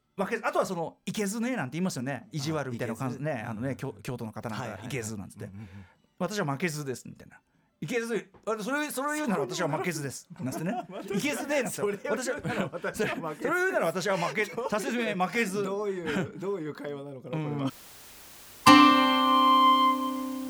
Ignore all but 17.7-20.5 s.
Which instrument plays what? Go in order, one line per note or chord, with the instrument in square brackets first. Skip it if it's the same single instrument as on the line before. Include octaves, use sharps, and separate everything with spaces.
[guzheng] C4 D4 [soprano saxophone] C6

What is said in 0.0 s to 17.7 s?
負けずあとはそのいけずねなんて言いますよね。意地悪みたいな感じね。あのね京京都の方なんかいけずなんつって。私は負けずですみたいないけずあそれそれを言うなら私は負けずです。なんてね。いけずでなんて私はそれを言うなら私は負けさせずに負けず。どういう、どういう会話なのかな、これは。